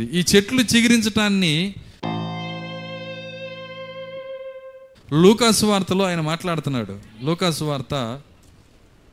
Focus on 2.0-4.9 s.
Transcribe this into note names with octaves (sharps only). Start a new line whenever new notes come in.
A1 C5